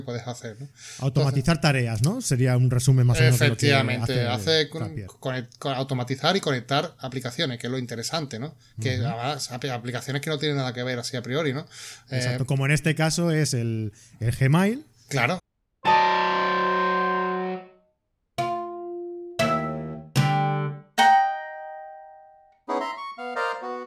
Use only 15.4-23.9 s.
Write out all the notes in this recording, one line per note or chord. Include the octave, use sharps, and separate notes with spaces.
F#3 C5 D5 D#5 A5
F4
D#2 E4 E5
D3 G3
D#5 F#5 G5 A#5
B3 C#4 D#4 E4 G#4
E5 A#5 C6
C#6
B3 F5
A#4 C5 D5 D#5 F5
B3 F#4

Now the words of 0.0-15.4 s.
puedes hacer. ¿no? Automatizar tareas, ¿no? Sería un resumen más o menos. Efectivamente, hace, automatizar y conectar aplicaciones, que es lo interesante, ¿no? Que además, aplicaciones que no tienen nada que ver así a priori, ¿no? Exacto, eh, como en este caso es el, el Gmail Claro.